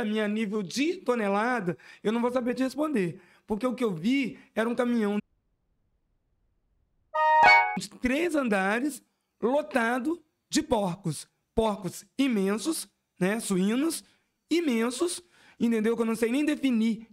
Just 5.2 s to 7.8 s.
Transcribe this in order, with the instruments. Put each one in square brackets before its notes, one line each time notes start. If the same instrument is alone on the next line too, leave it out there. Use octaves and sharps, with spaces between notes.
[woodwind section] D#5 A#5
[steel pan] F#5 G#5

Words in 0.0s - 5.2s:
mim a nível de tonelada, eu não vou saber te responder porque o que eu vi era um caminhão